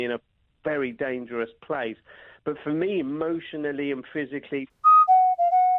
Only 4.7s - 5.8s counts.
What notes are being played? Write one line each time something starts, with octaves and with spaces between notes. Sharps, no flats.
D#6
F#5
F5
F#5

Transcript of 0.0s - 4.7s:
in a very dangerous place. But for me, emotionally and physically,